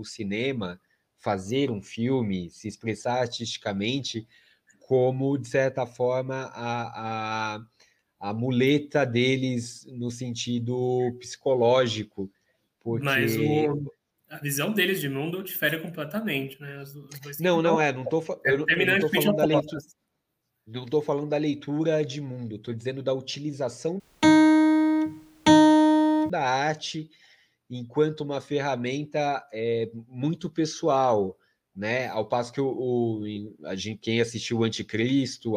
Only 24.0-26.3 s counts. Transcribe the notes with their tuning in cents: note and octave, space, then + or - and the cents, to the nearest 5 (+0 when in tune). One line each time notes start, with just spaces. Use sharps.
D#4 +0
D#4 -15